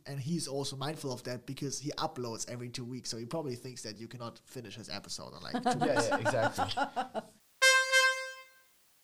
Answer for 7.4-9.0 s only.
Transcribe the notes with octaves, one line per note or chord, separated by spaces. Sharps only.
C5
C5